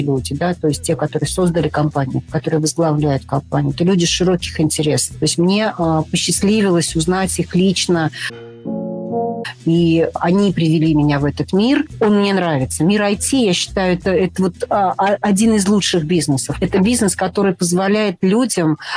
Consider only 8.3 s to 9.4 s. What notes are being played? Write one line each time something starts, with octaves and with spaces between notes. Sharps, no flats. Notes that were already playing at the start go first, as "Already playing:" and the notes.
Already playing: A#2
F3 A3 C#4 F4
A#2 A#3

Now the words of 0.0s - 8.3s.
люди, да, то есть те, которые создали компанию, которые возглавляют компанию. Это люди широких интересов. То есть мне э, посчастливилось узнать их лично,